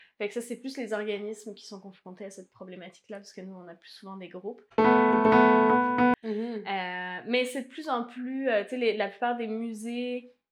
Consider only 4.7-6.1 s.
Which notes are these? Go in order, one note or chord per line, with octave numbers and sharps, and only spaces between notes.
A3
B3
A3
A3
B3
B3
B3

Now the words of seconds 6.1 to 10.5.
Mhm. Euh, mais c'est de plus en plus, tu sais, la plupart des musées